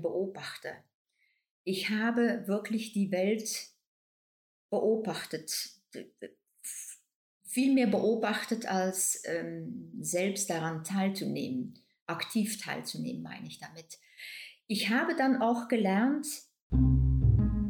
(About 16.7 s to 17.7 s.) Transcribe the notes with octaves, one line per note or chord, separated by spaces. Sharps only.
C2 C3 C4
C2 G#2 B2
A#1 G#3